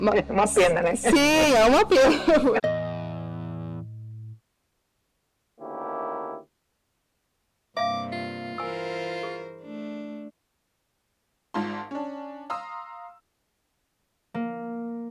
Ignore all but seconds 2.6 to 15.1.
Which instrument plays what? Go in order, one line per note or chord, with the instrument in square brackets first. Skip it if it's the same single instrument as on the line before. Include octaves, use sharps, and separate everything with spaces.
[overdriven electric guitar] E2 [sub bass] A2 [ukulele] D#5
[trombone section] D2 D#3 A#3 C#4 E4 G4
[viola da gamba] G2 C3 A#3 [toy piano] E5 F5 [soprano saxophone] D6
[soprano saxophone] F4
[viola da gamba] E3 A#4 C5 [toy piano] G#5 E6
[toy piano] G#4
[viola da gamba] A3 D4
[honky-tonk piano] G#1 G#2 F4 A5 C6
C#4 D4
F5 A#5 C6 D#6 E6
[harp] A#3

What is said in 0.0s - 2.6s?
uh, uma pena, né? Sim, é uma pena. É